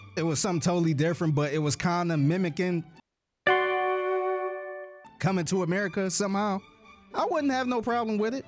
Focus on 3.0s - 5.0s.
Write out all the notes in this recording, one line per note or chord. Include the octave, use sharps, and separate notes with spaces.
F#4 D5 F#5 C6